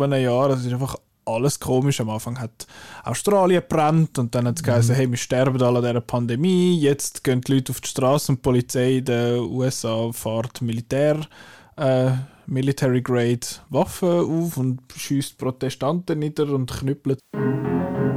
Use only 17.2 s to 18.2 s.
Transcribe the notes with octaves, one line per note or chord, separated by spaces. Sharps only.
C3 D#3 G#3
F2 G#3
F#3
C3 D#3 G#3